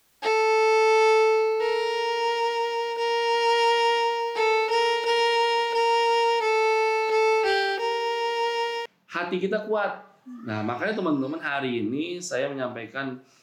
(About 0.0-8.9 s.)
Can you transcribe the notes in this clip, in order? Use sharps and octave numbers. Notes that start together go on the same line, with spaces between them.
A4
A#4
A#4
A4
A#4
A#4
A#4
A4
A4
G4
A#4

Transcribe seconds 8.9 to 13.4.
hati kita kuat. Nah, makanya teman-teman hari ini saya menyampaikan